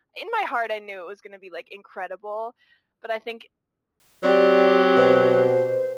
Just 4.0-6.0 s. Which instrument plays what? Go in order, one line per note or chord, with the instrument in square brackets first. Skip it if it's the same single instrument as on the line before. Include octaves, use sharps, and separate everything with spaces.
[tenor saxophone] F#3 [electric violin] C4 G4 [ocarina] D5
[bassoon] B2 [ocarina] C5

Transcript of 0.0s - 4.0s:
In my heart, I knew it was going to be like incredible, but I think